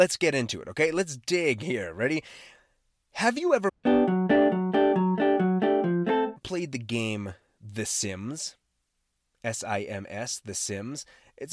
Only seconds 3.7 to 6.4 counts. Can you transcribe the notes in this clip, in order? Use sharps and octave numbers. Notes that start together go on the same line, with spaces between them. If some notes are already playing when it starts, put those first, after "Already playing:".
B3 D4 G4
F#3
A3 D4 G4
F#3
A3 D4 G4
F#3
A3 D4 G4
F#3
A3 D4 G4
F3
A3 C4 F4 A4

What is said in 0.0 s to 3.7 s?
let's get into it, okay? Let's dig here. Ready? Have you ever